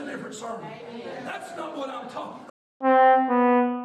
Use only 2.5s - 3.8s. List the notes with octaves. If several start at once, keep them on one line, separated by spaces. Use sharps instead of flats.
C4
B3